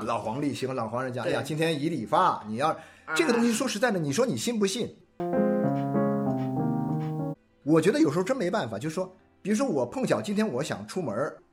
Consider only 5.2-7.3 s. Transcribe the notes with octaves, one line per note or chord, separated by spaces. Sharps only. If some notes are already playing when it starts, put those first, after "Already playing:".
Already playing: F3
G#3 C4
C#3
G#3 C#4
C3
D#3 A#3
D#3
C#4